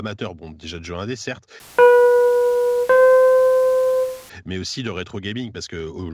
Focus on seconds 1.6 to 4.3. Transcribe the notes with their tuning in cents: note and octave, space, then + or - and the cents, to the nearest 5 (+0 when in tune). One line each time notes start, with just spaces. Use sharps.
B4 -25
C5 -25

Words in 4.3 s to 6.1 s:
mais aussi de rétro gaming parce que